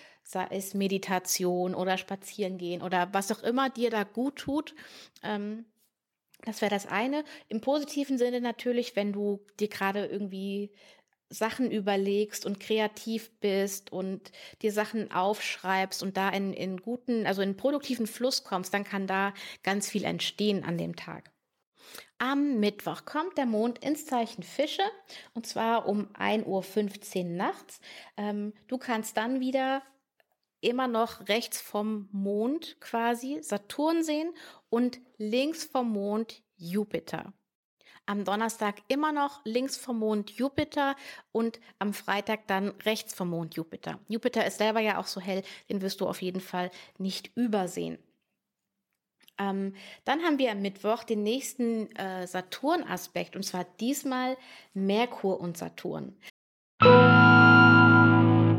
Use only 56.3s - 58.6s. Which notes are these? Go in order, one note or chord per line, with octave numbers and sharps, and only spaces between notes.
A2 E3 B3 B4 E6 F6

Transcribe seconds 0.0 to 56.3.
sei es Meditation oder Spazierengehen oder was auch immer dir da gut tut. Ähm, das wäre das eine. Im positiven Sinne natürlich, wenn du dir gerade irgendwie Sachen überlegst und kreativ bist und dir Sachen aufschreibst und da in, in guten, also in produktiven Fluss kommst, dann kann da ganz viel entstehen an dem Tag. Am Mittwoch kommt der Mond ins Zeichen Fische und zwar um 1.15 Uhr nachts. Ähm, du kannst dann wieder immer noch rechts vom Mond quasi Saturn sehen und links vom Mond Jupiter. Am Donnerstag immer noch links vom Mond Jupiter und am Freitag dann rechts vom Mond Jupiter. Jupiter ist selber ja auch so hell, den wirst du auf jeden Fall nicht übersehen. Ähm, dann haben wir am Mittwoch den nächsten äh, Saturn-Aspekt und zwar diesmal Merkur und Saturn.